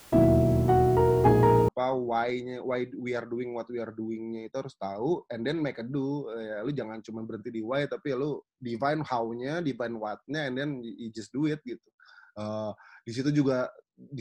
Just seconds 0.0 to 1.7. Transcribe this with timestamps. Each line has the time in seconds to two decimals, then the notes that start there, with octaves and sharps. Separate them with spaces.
0.12 E1 D#2 D#3 F#3 E4 E5
0.68 F#4 F#5
0.97 A#4 A#5
1.24 A#1 A#2 G#3 D#4 G#4 G#5
1.43 A#4 A#5